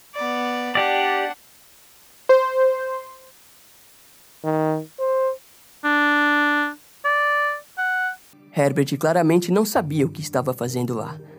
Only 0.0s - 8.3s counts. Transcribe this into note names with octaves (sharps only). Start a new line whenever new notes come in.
B3 D5
D4 G4 D5 F#5
C5
D#3
C5
D4
D5
F#5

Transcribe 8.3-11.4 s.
Herbert claramente não sabia o que estava fazendo lá,